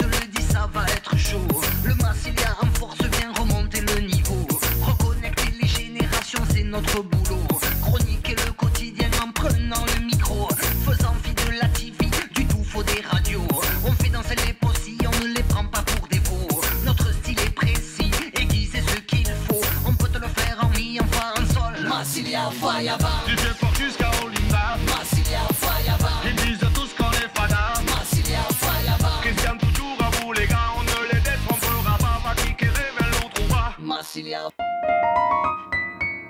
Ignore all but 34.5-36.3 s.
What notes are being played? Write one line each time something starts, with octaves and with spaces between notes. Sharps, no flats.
F5
D#5
F5
A#5
B5
C#6
D#6
B6
C#7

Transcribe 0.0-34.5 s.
le dis, ça va être chaud. Le Massilia en force vient remonter le niveau. Reconnecter les générations, c'est notre boulot. Chroniquer le quotidien en prenant le micro. Faisant fi de la TV, du tout faux des radios. On fait danser les possis, on ne les prend pas pour des veaux. Notre style est précis, aiguisé ce qu'il faut. On peut te le faire en mi, en fa, en sol. Massilia fai avant, Du vieux port jusqu'à Olinda. Massilia fai familia